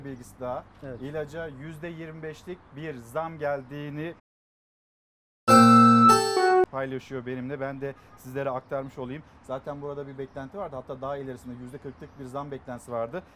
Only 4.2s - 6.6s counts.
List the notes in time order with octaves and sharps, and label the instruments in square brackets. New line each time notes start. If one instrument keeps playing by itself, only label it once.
[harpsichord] A#2 C5 G5 [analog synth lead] E6
[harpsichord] G4 A4 A5
[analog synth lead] F#4